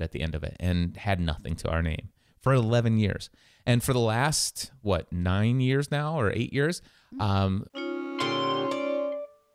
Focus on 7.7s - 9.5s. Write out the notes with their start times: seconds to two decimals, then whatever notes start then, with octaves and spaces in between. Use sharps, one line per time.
7.75 C#4 D#4 F4 C#5
8.20 A#2 D3 G4 C6
8.71 D5